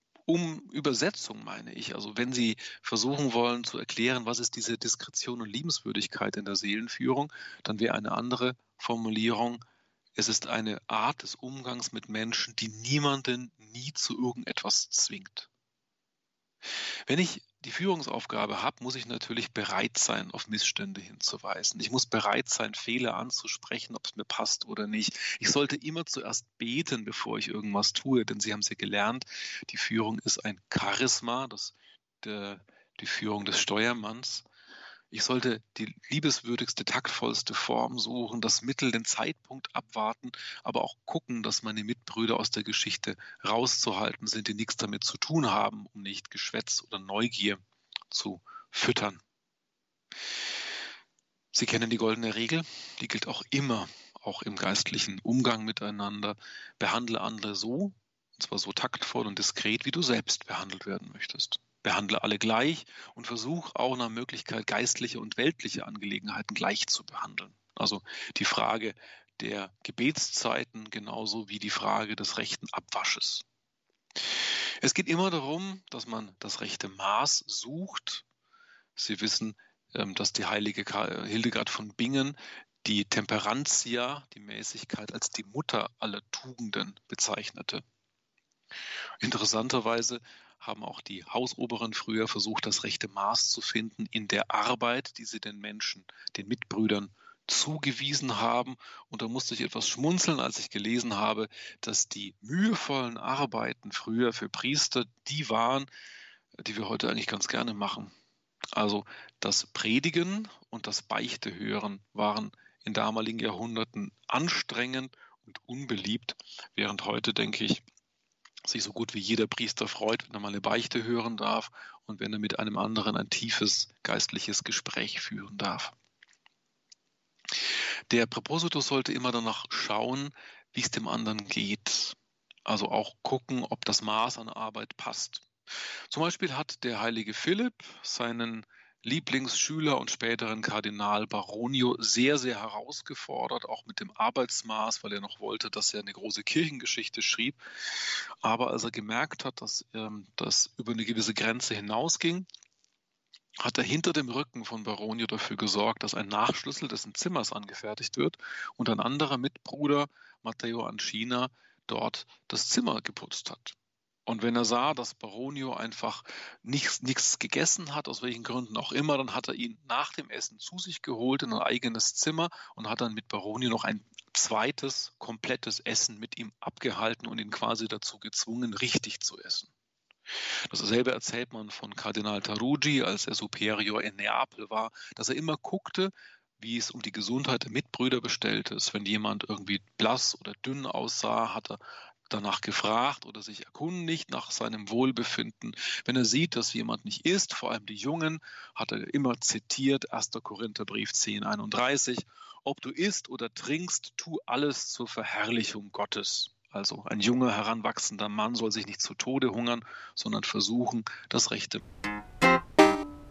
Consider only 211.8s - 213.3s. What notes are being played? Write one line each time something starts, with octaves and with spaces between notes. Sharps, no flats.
G#2
F3 C4 G4 C5
G2 D#4 G4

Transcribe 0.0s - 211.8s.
um Übersetzung, meine ich. Also wenn Sie versuchen wollen zu erklären, was ist diese Diskretion und Liebenswürdigkeit in der Seelenführung, dann wäre eine andere Formulierung, es ist eine Art des Umgangs mit Menschen, die niemanden nie zu irgendetwas zwingt. Wenn ich die Führungsaufgabe habe, muss ich natürlich bereit sein, auf Missstände hinzuweisen. Ich muss bereit sein, Fehler anzusprechen, ob es mir passt oder nicht. Ich sollte immer zuerst beten, bevor ich irgendwas tue, denn Sie haben es ja gelernt, die Führung ist ein Charisma, das, der, die Führung des Steuermanns. Ich sollte die liebeswürdigste, taktvollste Form suchen, das Mittel, den Zeitpunkt abwarten, aber auch gucken, dass meine Mitbrüder aus der Geschichte rauszuhalten sind, die nichts damit zu tun haben, um nicht Geschwätz oder Neugier zu füttern. Sie kennen die goldene Regel, die gilt auch immer, auch im geistlichen Umgang miteinander. Behandle andere so, und zwar so taktvoll und diskret, wie du selbst behandelt werden möchtest behandle alle gleich und versuche auch nach Möglichkeit geistliche und weltliche Angelegenheiten gleich zu behandeln. Also die Frage der Gebetszeiten genauso wie die Frage des rechten Abwasches. Es geht immer darum, dass man das rechte Maß sucht. Sie wissen, ähm, dass die heilige Hildegard von Bingen die Temperantia, die Mäßigkeit, als die Mutter aller Tugenden bezeichnete. Interessanterweise haben auch die Hausoberen früher versucht, das rechte Maß zu finden in der Arbeit, die sie den Menschen, den Mitbrüdern zugewiesen haben. Und da musste ich etwas schmunzeln, als ich gelesen habe, dass die mühevollen Arbeiten früher für Priester die waren, die wir heute eigentlich ganz gerne machen. Also das Predigen und das Beichte hören waren in damaligen Jahrhunderten anstrengend und unbeliebt, während heute, denke ich, sich so gut wie jeder Priester freut, wenn er mal eine Beichte hören darf und wenn er mit einem anderen ein tiefes geistliches Gespräch führen darf. Der Präpositus sollte immer danach schauen, wie es dem anderen geht. Also auch gucken, ob das Maß an Arbeit passt. Zum Beispiel hat der heilige Philipp seinen Lieblingsschüler und späteren Kardinal Baronio sehr, sehr herausgefordert, auch mit dem Arbeitsmaß, weil er noch wollte, dass er eine große Kirchengeschichte schrieb. Aber als er gemerkt hat, dass ähm, das über eine gewisse Grenze hinausging, hat er hinter dem Rücken von Baronio dafür gesorgt, dass ein Nachschlüssel dessen Zimmers angefertigt wird und ein anderer Mitbruder, Matteo Ancina, dort das Zimmer geputzt hat. Und wenn er sah, dass Baronio einfach nichts, nichts gegessen hat, aus welchen Gründen auch immer, dann hat er ihn nach dem Essen zu sich geholt in ein eigenes Zimmer und hat dann mit Baronio noch ein zweites komplettes Essen mit ihm abgehalten und ihn quasi dazu gezwungen, richtig zu essen. Dasselbe erzählt man von Kardinal Tarugi, als er Superior in Neapel war, dass er immer guckte, wie es um die Gesundheit der Mitbrüder bestellt ist. Wenn jemand irgendwie blass oder dünn aussah, hat er danach gefragt oder sich erkundigt nach seinem Wohlbefinden. Wenn er sieht, dass jemand nicht isst, vor allem die Jungen, hat er immer zitiert 1. Korintherbrief 10, 31, ob du isst oder trinkst, tu alles zur Verherrlichung Gottes. Also ein junger, heranwachsender Mann soll sich nicht zu Tode hungern, sondern versuchen, das rechte